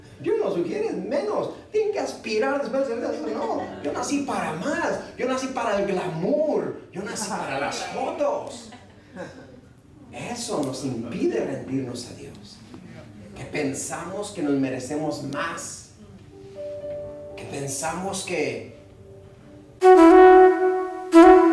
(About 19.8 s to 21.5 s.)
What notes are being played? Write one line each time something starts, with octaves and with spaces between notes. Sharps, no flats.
F#4
E4
F#4
E4
F#4